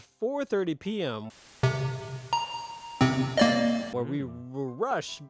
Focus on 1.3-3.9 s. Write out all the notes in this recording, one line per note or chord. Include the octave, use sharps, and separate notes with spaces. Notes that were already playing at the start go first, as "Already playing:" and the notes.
C3
A#5
C3 C4
A#3 D5 D#5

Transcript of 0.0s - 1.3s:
4:30 p.m.,